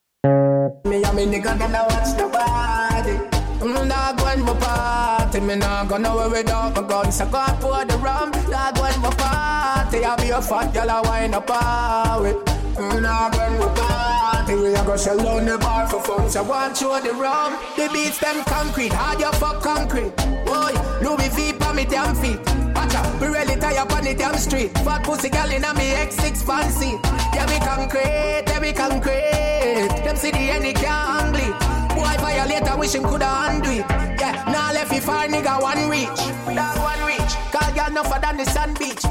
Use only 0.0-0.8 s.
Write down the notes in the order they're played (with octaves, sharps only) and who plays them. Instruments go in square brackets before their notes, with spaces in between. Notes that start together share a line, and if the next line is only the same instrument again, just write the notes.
[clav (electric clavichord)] C#3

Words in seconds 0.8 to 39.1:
Me and me nigga them a watch the body. Mm, dog when we party, me nah go nowhere without my gun. So go pour the rum. Dog when we party, I be a fat girl I wine up with. Mm, dog when we party, we a go shell down the bar for fun. So and show the rum. The beats them concrete, hard you fuck concrete. Boy, Louis V pa me damn feet. Watch out, we really tie up on the damn street. Fat pussy gal in a me X6 fancy. Yeah, we concrete, yeah, we concrete. Them see the end, can't bleed. Boy, violator wishing coulda undo it. Yeah, now left it far nigga one reach. Dog one reach. Call girl no than the sand beach.